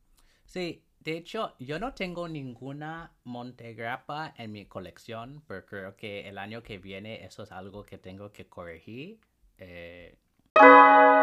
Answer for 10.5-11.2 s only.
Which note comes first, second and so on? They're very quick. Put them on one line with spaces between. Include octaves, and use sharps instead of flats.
D#5 C#4 B4